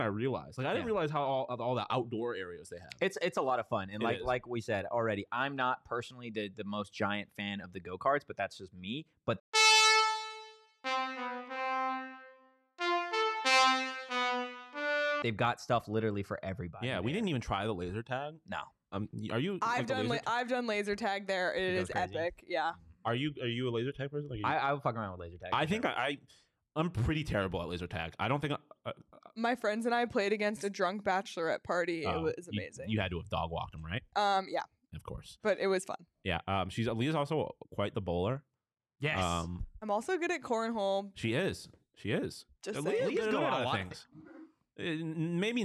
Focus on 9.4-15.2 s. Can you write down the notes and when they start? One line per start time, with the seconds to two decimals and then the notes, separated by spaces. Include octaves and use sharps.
9.54 A4
10.85 C4
11.17 B3
11.50 C4
12.80 F4
13.12 A4
13.45 C4
14.10 B3
14.75 D4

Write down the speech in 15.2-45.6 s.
they've got stuff literally for everybody. yeah, we didn't even try the laser tag. No, Um, are you? I've into done laser la- I've done laser tag there. It goes is crazy. epic. Yeah. Are you? Are you a laser tag person? Like you- I, I would fuck around with laser tag. I for think sure. I, I I'm pretty terrible at laser tag. I don't think. I, uh, My friends and I played against a drunk bachelorette party. uh, it was amazing. You, had to have dog walked him, right? um, yeah, Of course. but it was fun. Yeah. Um. She's Leah's also quite the bowler. yes. Um. I'm also good at cornhole. She is. She is. Just Uh, saying. Leah's Leah's good at a at lot of lot. things. Uh, Maybe